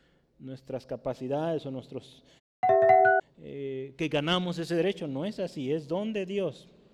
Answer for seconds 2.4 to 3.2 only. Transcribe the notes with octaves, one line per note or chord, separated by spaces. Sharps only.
F#5
G4 E5
E5
F#5
G4
F#6